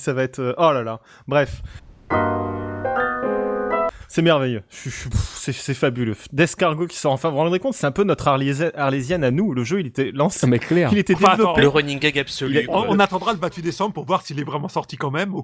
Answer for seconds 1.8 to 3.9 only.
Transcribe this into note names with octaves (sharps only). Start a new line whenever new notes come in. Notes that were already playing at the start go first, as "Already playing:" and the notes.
G2 A#3 F#4 D#5 C6 B6
C5 G5
B3 F6 G6 A6
G#3 C4
E5 B5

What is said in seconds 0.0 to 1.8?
ça va être... euh, Oh là là. Bref,